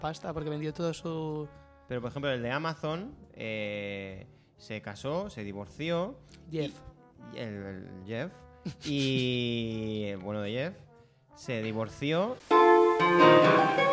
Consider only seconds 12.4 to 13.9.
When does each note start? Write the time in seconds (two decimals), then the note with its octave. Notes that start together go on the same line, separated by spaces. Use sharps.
12.51 F4 A4
13.00 F3
13.18 A#2 D#3 C#4 D#4 C5
13.42 C#3 E3 G3
13.59 G5
13.78 C#5